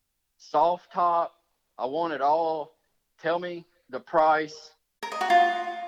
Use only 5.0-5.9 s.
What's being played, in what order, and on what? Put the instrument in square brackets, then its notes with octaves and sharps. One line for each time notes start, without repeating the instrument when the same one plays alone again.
[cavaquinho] A#4
D#5
F#4
F4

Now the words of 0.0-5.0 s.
soft top. I want it all. Tell me the price